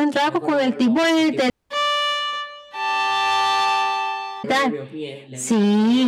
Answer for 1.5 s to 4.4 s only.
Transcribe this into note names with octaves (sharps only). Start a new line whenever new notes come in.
D5
G4 A5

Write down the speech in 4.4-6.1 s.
tal. Sí.